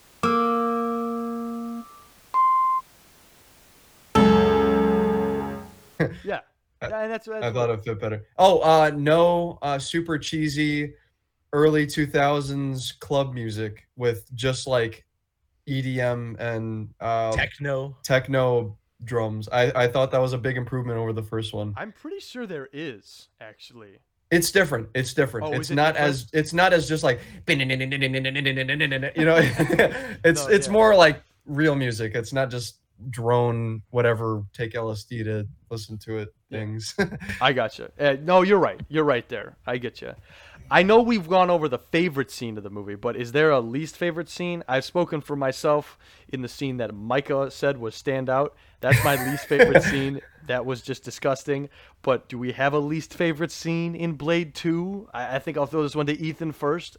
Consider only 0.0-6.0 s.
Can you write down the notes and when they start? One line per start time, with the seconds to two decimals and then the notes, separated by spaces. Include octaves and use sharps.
0.23 A#3 D6 E6
2.34 C6
4.15 C#2 F#2 A4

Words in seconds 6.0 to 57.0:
Yeah. I- Yeah, and that's, that's I thought it fit better. Oh, uh, no, uh, super cheesy, early 2000s club music with just like EDM and uh, Techno. techno drums. I, I thought that was a big improvement over the first one. I'm pretty sure there is actually. It's different. It's different. Oh, it's it not different? as it's not as just like you know. it's No, it's yeah. more like real music. It's not just drone whatever take LSD to listen to it things. I gotcha. Uh, no, you're right. You're right there. I get you. I know we've gone over the favorite scene of the movie, but is there a least favorite scene? I've spoken for myself in the scene that Micah said was stand out. That's my least favorite scene. That was just disgusting. But do we have a least favorite scene in Blade 2? I, I think I'll throw this one to Ethan first.